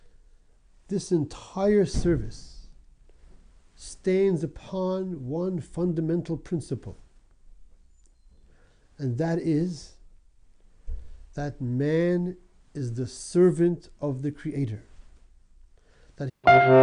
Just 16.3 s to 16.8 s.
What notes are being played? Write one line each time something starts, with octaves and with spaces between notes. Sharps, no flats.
C3 F5
C3